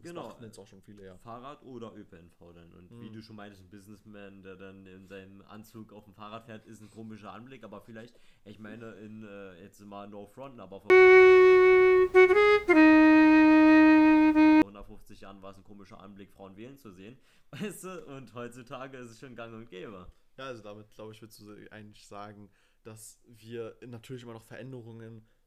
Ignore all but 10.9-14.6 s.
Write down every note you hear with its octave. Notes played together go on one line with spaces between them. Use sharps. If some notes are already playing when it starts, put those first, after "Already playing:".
Already playing: F#4
F#4
F#4
G#4
F4
D#4
D#4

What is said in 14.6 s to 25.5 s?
150 Jahren war es ein komischer Anblick, Frauen wählen zu sehen, weißt du, und heutzutage ist es schon gang und gäbe. Ja, also damit, glaube ich, würdest du eigentlich sagen, dass wir natürlich immer noch Veränderungen